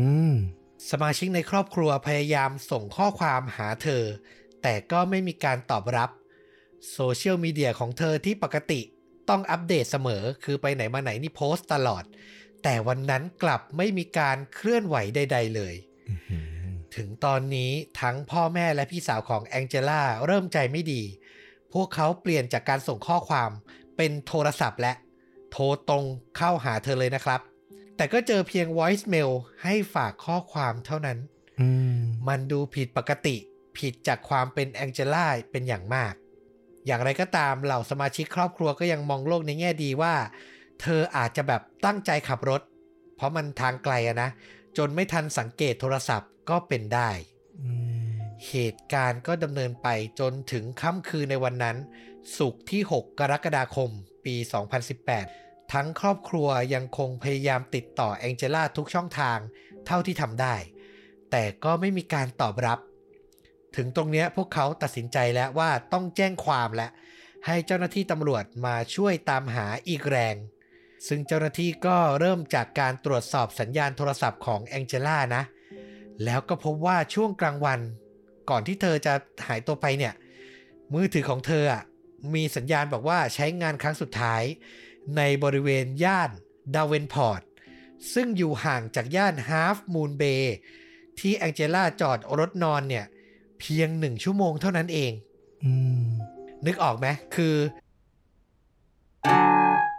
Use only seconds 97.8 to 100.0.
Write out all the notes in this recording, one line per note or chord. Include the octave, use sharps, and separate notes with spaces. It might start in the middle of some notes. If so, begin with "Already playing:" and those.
D3 F#3 G#5